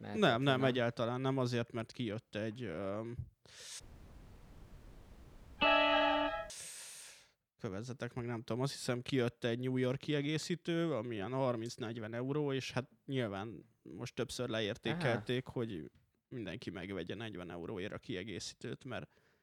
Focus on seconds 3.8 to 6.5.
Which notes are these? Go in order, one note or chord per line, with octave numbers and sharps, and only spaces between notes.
D4 D#5 E5 G#5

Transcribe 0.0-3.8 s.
Mert nem, nem, nem, egyáltalán nem azért, mert kijött egy